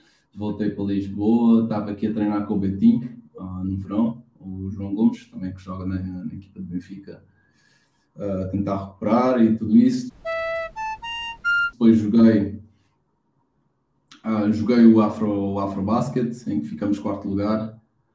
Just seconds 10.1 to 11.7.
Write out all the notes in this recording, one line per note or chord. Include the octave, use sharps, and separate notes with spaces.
E5
A5
A#5
F6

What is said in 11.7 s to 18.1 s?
Depois joguei, uh, joguei o Afro, o Afro Basket, em que ficamos quarto lugar